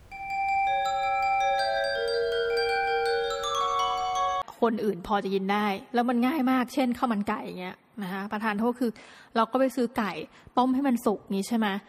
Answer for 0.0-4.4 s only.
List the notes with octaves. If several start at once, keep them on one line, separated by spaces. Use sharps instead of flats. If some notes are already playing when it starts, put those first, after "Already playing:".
G5
G5
G5
C#5
G5 E6
G5
G5
C#5
E5 G6
C#5
G6
A#4
G6
E5
A#4 F#6
G5
G6
G5 F#6
A#4
C#5 F#6
C#5
E6
C#5 D6
C#6
F#5
F#5 B5
F#5
C#5 C#6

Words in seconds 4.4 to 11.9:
คนอื่นพอจะกินได้ แล้วมันง่ายมาก เช่นข้าวมันไก่เงี้ย นะคะประธานโทษคือเราก็ไปซื้อไก่ต้มให้มันสุกนี้ใช่ไหม